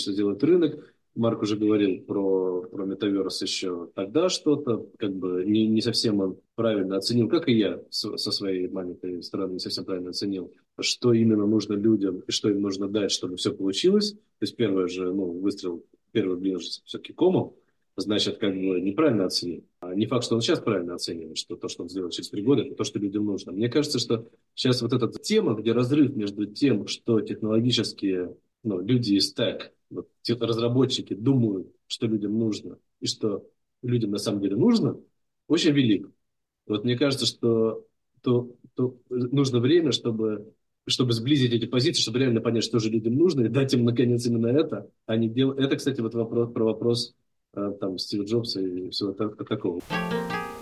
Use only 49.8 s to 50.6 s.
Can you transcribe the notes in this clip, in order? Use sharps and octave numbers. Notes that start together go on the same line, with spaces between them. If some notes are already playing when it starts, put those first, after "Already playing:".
F3 A3 G4 C#5
A#3 C4
G4 G#4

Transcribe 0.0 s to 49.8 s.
что делает рынок Марк уже говорил про, про метаверс еще тогда что-то, как бы не, не совсем он правильно оценил, как и я со, своей маленькой стороны не совсем правильно оценил, что именно нужно людям и что им нужно дать, чтобы все получилось. То есть первое же, ну, выстрел, первый блин все-таки комом, значит, как бы неправильно оценил. А не факт, что он сейчас правильно оценивает, что то, что он сделал через три года, это то, что людям нужно. Мне кажется, что сейчас вот эта тема, где разрыв между тем, что технологические ну, люди из стек вот те разработчики думают, что людям нужно, и что людям на самом деле нужно, очень велик. Вот мне кажется, что то, то нужно время, чтобы, чтобы сблизить эти позиции, чтобы реально понять, что же людям нужно, и дать им, наконец, именно это, а не делать... Это, кстати, вот вопрос про вопрос э, там, Стива Джобса и всего такого.